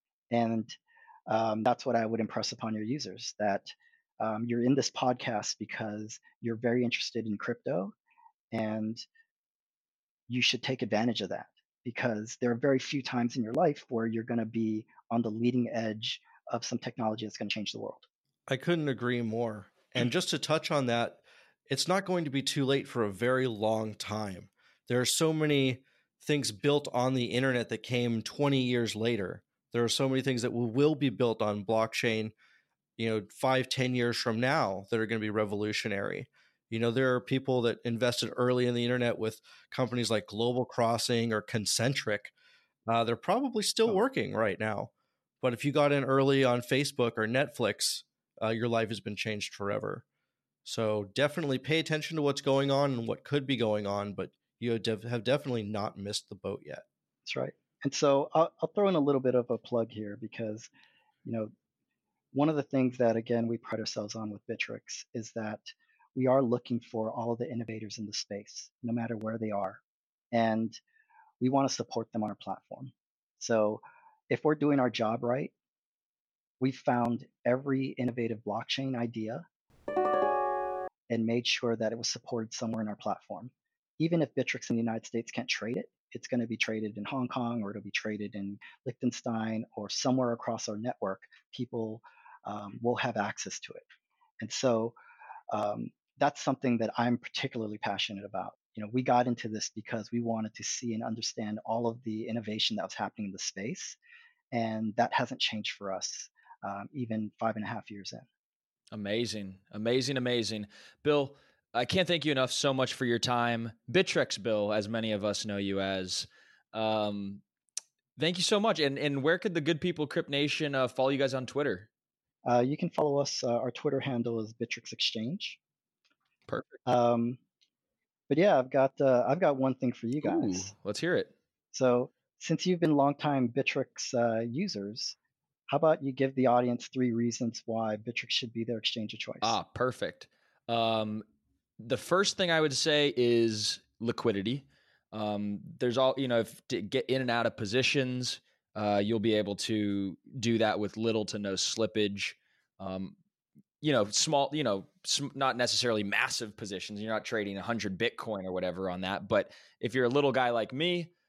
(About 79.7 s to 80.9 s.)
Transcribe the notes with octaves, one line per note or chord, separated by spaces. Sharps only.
D5
F#4
D5
C#5
G#4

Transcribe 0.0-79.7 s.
And um, that's what I would impress upon your users that um, you're in this podcast because you're very interested in crypto and you should take advantage of that because there are very few times in your life where you're going to be on the leading edge of some technology that's going to change the world. I couldn't agree more. And just to touch on that, it's not going to be too late for a very long time there are so many things built on the internet that came 20 years later. There are so many things that will, will be built on blockchain, you know, five, ten years from now that are going to be revolutionary. You know, there are people that invested early in the internet with companies like Global Crossing or Concentric. Uh, they're probably still oh. working right now. But if you got in early on Facebook or Netflix, uh, your life has been changed forever. So definitely pay attention to what's going on and what could be going on, but you have definitely not missed the boat yet. That's right. And so I'll, I'll throw in a little bit of a plug here because, you know, one of the things that again we pride ourselves on with Bittrex is that we are looking for all the innovators in the space, no matter where they are, and we want to support them on our platform. So if we're doing our job right, we found every innovative blockchain idea